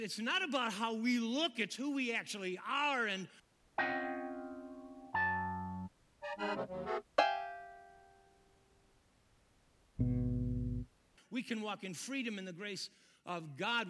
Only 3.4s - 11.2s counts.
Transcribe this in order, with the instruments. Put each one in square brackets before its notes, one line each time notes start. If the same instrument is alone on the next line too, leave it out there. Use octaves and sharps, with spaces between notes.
[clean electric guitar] C4 C#4 F4 D#5 F#5 G5
F#2 F#3 A5
[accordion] D5 G#5 A#5
G3 G#3 D#4 G#5 B5 F6
C3 F#3 G#3 A3 C4
D#2 F#3
A3 B3 F#4 G#4 A4
[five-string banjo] G4 E5 F5 G5 G#5
[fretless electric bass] G#1 B2